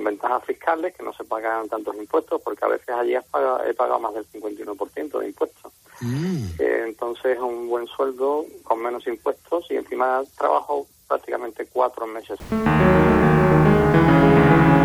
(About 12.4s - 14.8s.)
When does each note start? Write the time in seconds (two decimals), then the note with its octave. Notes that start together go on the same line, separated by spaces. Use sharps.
12.52 A3
12.66 D#2
12.80 F#3
12.95 D#3
13.09 A3
13.22 D#2
13.37 F#3
13.51 D#3
13.65 G#3
13.80 D2
13.94 E3
14.08 C#3
14.23 G#3
14.37 D2
14.51 E3
14.65 C#3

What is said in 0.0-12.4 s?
ventajas fiscales que no se pagan tantos impuestos porque a veces allí he pagado más del 51% de impuestos. Mm. Eh, entonces un buen sueldo con menos impuestos y encima trabajo prácticamente cuatro meses